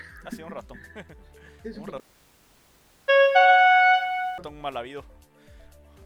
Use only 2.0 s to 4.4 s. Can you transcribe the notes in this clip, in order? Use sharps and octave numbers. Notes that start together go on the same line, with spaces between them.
C#5
F#5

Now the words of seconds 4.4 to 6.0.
ratón mal habido.